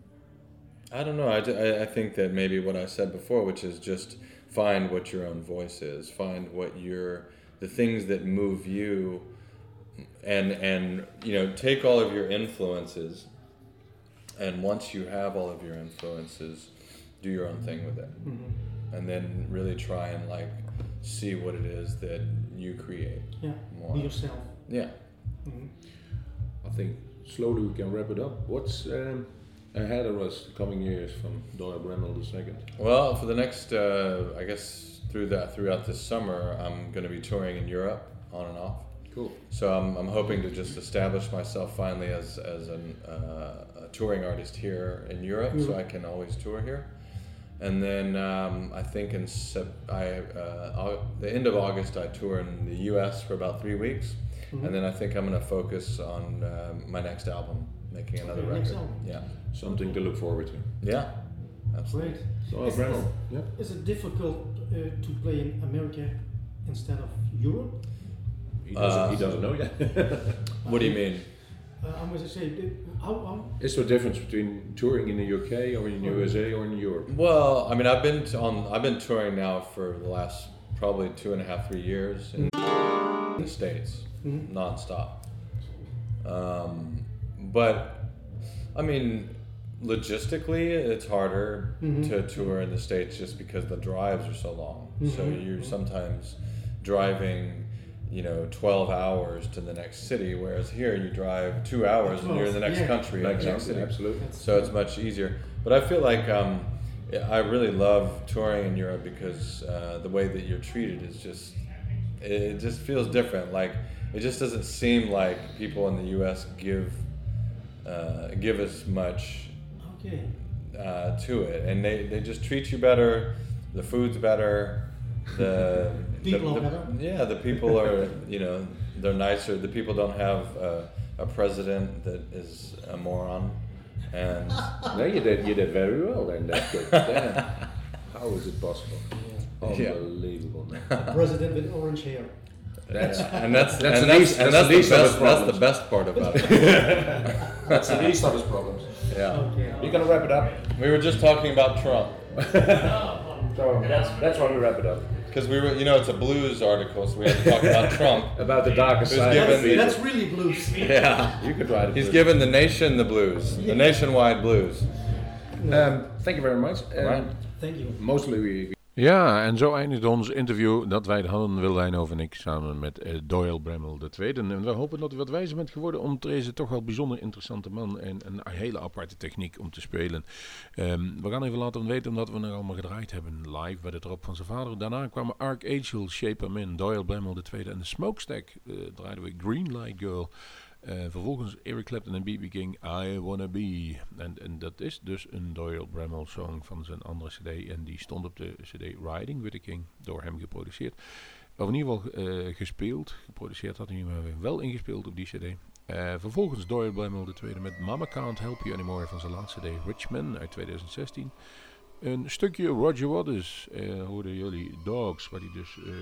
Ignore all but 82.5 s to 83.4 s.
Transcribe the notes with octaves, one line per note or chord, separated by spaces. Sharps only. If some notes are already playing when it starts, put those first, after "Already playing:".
G3 G#3 A#3 D4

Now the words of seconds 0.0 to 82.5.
I don't know. I, I, I think that maybe what I said before, which is just find what your own voice is, find what your the things that move you, and and you know take all of your influences, and once you have all of your influences, do your own thing with it, and then really try and like see what it is that you create. Yeah, Wow. be yourself. Yeah. I think slowly we can wrap it up. What's um, ahead of us the coming years from Doyle Bramhall II? Well, for the next, uh, I guess through that throughout this summer, I'm going to be touring in Europe on and off. Cool. So I'm, I'm hoping to just establish myself finally as as an, uh, a touring artist here in Europe, so I can always tour here. And then um, I think in sep- I, uh, the end of August I tour in the U.S. for about three weeks, and then I think I'm going to focus on um my next album, making another Okay, next record. album. Yeah, Something to look forward to. yeah, absolutely. Great. Doyle Is- Bramhall. is- Yeah. Is it difficult uh, to play in America instead of Europe? He doesn't, Uh, he doesn't know yet. What do you mean? Uh, I must say, did- how, how Is there a difference between touring in the UK or in USA or in Europe? Well, I mean, I've been t- on. I've been touring now for the last probably two and a half, three years in